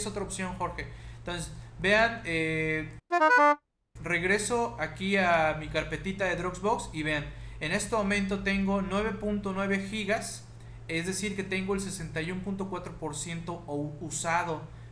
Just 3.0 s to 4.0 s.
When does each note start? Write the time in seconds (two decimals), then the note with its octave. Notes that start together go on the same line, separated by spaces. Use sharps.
3.11 F4
3.20 D#4
3.29 B4
3.38 D4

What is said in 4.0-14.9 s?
regreso aquí a mi carpetita de Dropbox y vean en este momento tengo 9.9 gigas es decir que tengo el 61.4% usado